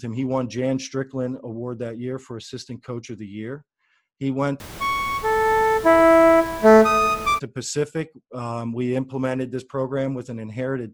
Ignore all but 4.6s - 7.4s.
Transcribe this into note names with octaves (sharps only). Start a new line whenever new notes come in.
C#6
A4
E4
A3
D#6
D6